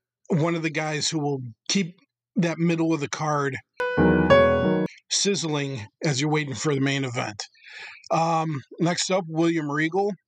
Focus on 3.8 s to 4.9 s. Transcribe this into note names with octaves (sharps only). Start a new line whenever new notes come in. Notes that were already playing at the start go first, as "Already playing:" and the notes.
Already playing: B4
E2 D#3 F#3
E1 C#5
D#3 F#3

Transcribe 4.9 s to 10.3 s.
sizzling as you're waiting for the main event. Um, next up, William Regal,